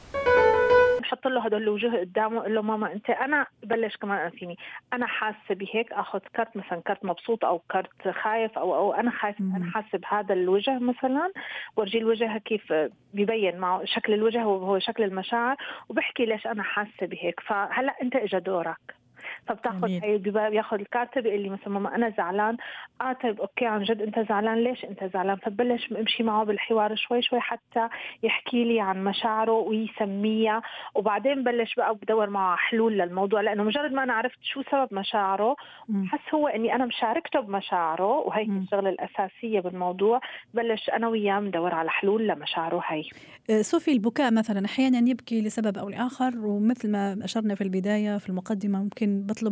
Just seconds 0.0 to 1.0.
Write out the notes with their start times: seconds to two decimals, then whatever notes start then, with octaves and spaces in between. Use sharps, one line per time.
0.14 C#5
0.26 B4
0.37 A4
0.54 B4
0.70 B4